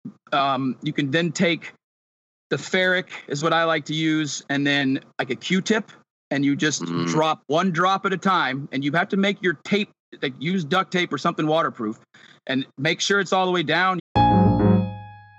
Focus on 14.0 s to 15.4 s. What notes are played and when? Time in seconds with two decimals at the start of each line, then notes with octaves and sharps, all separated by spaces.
14.15 A#1 G#5
14.30 G#2 F#3
14.45 A#1
14.59 G#2
14.64 F#3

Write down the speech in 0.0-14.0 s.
um, you can then take the ferric is what I like to use, and then like a Q-tip, and you just Mm. drop one drop at a time, and you have to make your tape like use duct tape or something waterproof, and make sure it's all the way down.